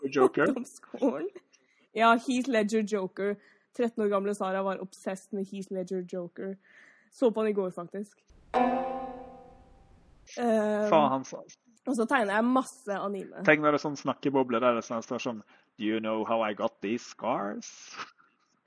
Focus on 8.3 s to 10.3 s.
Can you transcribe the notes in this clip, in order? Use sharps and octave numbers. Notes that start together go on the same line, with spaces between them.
F3 B3 C4